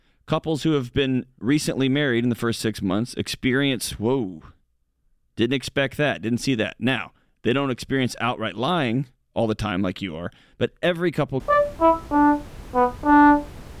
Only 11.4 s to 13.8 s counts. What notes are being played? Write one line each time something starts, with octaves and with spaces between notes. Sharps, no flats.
D5
E4
D4
B3
D4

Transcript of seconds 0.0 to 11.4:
couples who have been recently married in the first six months experience, whoa, didn't expect that, didn't see that. Now, they don't experience outright lying all the time like you are, but every couple